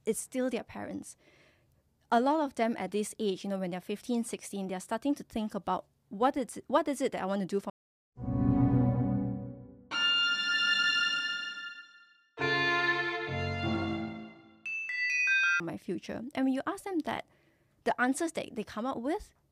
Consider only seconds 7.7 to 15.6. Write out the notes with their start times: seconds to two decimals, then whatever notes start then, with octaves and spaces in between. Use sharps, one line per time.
8.17 F1 B1 A#2 G3 B3 C#4
9.92 F6 A6
12.39 C#3 F4 A4 D7
13.28 F#1 F5
13.63 A1 A2 C3
14.66 E7
14.89 B6
15.10 D#7
15.27 G6
15.43 F6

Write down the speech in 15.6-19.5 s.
my future. And when you ask them that, the answers that they come up with,